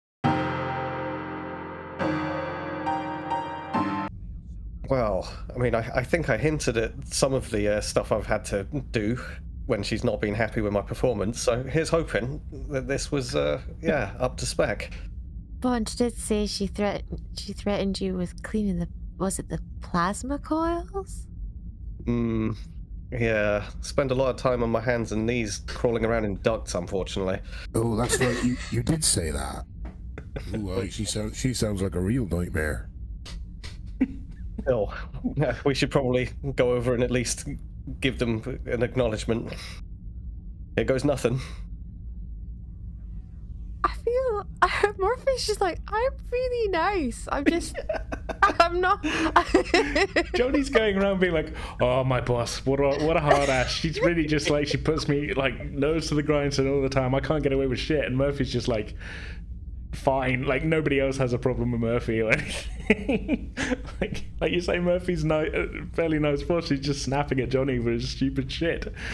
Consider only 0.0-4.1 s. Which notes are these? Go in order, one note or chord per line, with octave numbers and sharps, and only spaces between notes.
F1 F2 C3 D#3 G5 A#5
G1 F2 D#3
G5 A#5
G5 A#5
A1 G2 D#3 A5 C6